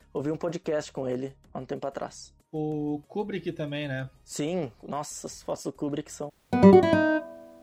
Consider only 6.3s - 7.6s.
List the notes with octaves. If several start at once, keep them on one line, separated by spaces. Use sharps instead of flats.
B3
G3
F#4
E4
D#4